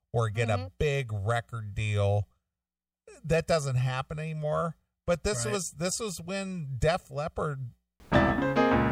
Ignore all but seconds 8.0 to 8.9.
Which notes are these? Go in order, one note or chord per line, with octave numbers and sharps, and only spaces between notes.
E1 C2 E4 D5 A6
C#3 C5
A#3 C4 G#4 D#5
C#2 A#2